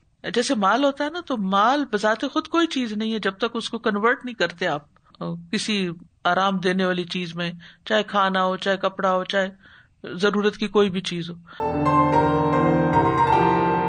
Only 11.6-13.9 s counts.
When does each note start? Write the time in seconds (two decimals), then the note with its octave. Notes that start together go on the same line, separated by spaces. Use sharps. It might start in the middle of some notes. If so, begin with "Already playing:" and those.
Already playing: E1 A4 A5
11.73 D3
11.86 C5 C6
12.12 E1 A#4 A#5
12.53 E2 C5 C6
12.93 C2 A#5
13.05 C6
13.18 A#4 A#5
13.27 A5
13.32 F3 G4 G5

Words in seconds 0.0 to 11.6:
جیسے مال ہوتا ہے نا، تو مال بذات خود کوئی چیز نہیں ہے، جب تک اس کو کنورٹ نہیں کرتے آپ۔ کسی آرام دینے والی چیز میں، چاہے کھانا ہو، چاہے کپڑا ہو، چاہے ضرورت کی کوئی بھی چیز ہو۔